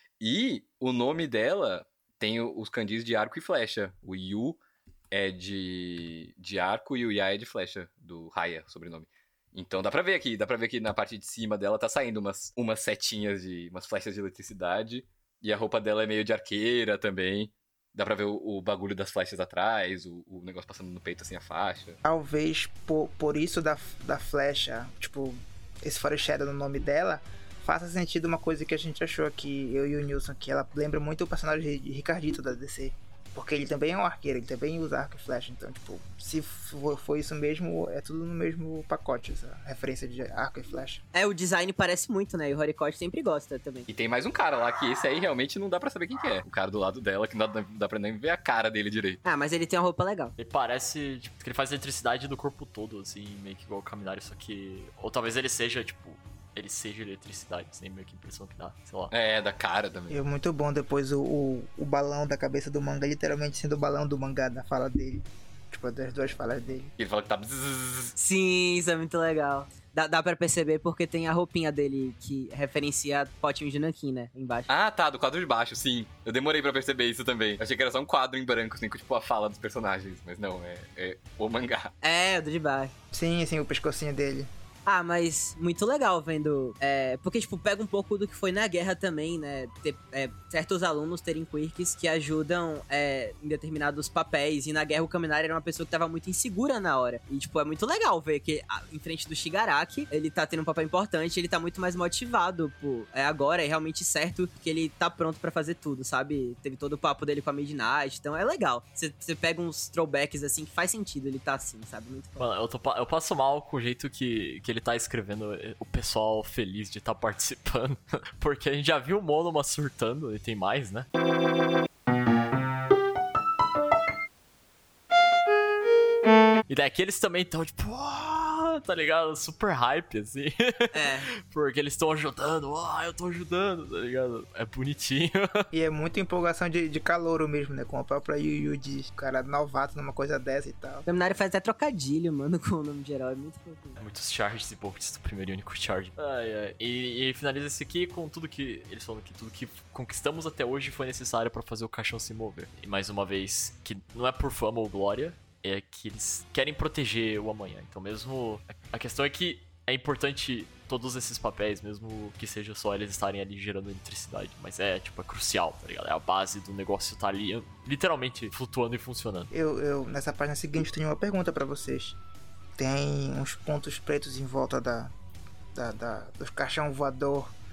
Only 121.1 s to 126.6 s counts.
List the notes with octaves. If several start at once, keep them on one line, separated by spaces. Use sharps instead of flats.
E3 C4 E4 F#4 C5 D6
B2
A#2
C3
G4
F#5
E6
B5
D4
E5
C7
F5
G#4
A#4
A3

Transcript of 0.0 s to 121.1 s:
E o nome dela tem os kanjis de arco e flecha. O Yu é de, de arco e o Ya é de flecha, do Raya, sobrenome. Então dá pra ver aqui, dá pra ver que na parte de cima dela tá saindo umas, umas setinhas de. umas flechas de eletricidade. E a roupa dela é meio de arqueira também. Dá pra ver o, o bagulho das flechas atrás, o, o negócio passando no peito assim, a faixa. Talvez por, por isso da, da flecha, tipo, esse foreshadow no nome dela, faça sentido uma coisa que a gente achou aqui, eu e o Nilson, que ela lembra muito o personagem de Ricardito da DC. Porque ele também é um arqueiro, ele também usa arco e flecha. Então, tipo, se for, for isso mesmo, é tudo no mesmo pacote, essa referência de arco e flecha. É, o design parece muito, né? E o Horikoshi sempre gosta também. E tem mais um cara lá, que esse aí realmente não dá pra saber quem que é. O cara do lado dela, que não dá, dá pra nem ver a cara dele direito. Ah, mas ele tem uma roupa legal. Ele parece, tipo, que ele faz eletricidade do corpo todo, assim, meio que igual o Kaminari, só que. Ou talvez ele seja, tipo. Ele seja eletricidade, assim, meio que impressão que dá, sei lá. É, da cara também. E é muito bom depois o, o, o balão da cabeça do manga, literalmente sendo o balão do mangá na fala dele. Tipo, das duas falas dele. Ele fala que tá. Sim, isso é muito legal. Dá, dá pra perceber porque tem a roupinha dele que referencia potinho de nanquim, né? Embaixo. Ah, tá, do quadro de baixo, sim. Eu demorei pra perceber isso também. Achei que era só um quadro em branco, assim, com tipo a fala dos personagens. Mas não, é, é o mangá. É, o do de baixo. Sim, assim, o pescocinho dele. Ah, mas muito legal vendo. É, porque, tipo, pega um pouco do que foi na guerra também, né? Ter, é, certos alunos terem quirks que ajudam é, em determinados papéis. E na guerra o Kaminari era uma pessoa que tava muito insegura na hora. E, tipo, é muito legal ver que em frente do Shigaraki, ele tá tendo um papel importante, ele tá muito mais motivado por é, agora, é realmente certo que ele tá pronto pra fazer tudo, sabe? Teve todo o papo dele com a Midnight, então é legal. Você pega uns throwbacks assim que faz sentido ele tá assim, sabe? Muito. Mano, eu, tô eu passo mal com o jeito que, que ele tá escrevendo eh, o pessoal feliz de estar participando. Porque a gente já viu o Monoma surtando, e tem mais, né?